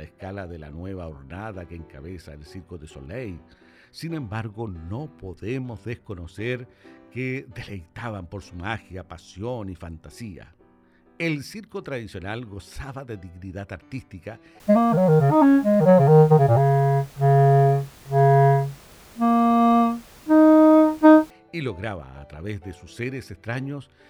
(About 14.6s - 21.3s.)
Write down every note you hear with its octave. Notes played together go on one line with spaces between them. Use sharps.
G#3
A#3
D#3
F#3
D#3
C#3
D#4
C#4
G#3
D#3
F#3
C#3
D#3
D#3
C#3
A#2
C#3
C#3
C#3
A#3
D#4
D#4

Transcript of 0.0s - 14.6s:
escala de la nueva hornada que encabeza el Circo de Soleil. Sin embargo, no podemos desconocer que deleitaban por su magia, pasión y fantasía. El circo tradicional gozaba de dignidad artística